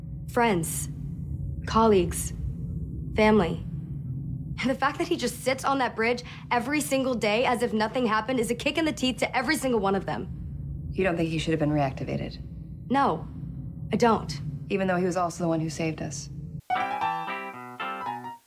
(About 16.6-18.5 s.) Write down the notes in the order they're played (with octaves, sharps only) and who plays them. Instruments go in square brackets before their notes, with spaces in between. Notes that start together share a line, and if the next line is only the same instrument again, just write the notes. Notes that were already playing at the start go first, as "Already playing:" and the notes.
[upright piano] F#5
[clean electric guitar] G3 C4 E4 G4 [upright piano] G5
[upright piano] G#5
[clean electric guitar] E3 [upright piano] G5 A5
[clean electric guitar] G3 C4 E4 G4
B2
G3 C4 F4 A4
[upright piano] B5
[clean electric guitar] B2 [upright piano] G#5 A#5
[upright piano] A#5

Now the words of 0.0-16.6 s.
Friends, colleagues, family. And the fact that he just sits on that bridge every single day as if nothing happened is a kick in the teeth to every single one of them. You don't think he should have been reactivated? No, I don't. Even though he was also the one who saved us.